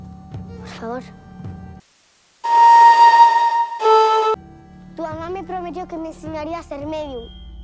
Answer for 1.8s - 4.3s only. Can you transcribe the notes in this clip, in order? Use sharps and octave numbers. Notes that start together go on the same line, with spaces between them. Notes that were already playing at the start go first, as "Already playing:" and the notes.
A#5
A4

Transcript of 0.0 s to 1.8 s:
por favor.